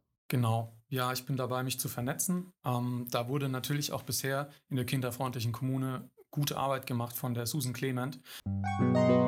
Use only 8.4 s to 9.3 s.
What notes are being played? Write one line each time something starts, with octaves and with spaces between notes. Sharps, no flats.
G2
F#5 G5 C#6
B2 F#3 G#3 B3
D#5 A#5 C6
B3 F#4 B4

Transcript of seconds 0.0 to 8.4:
Genau, ja, ich bin dabei, mich zu vernetzen. Ähm, da wurde natürlich auch bisher in der kinderfreundlichen Kommune gute Arbeit gemacht von der Susan Clement,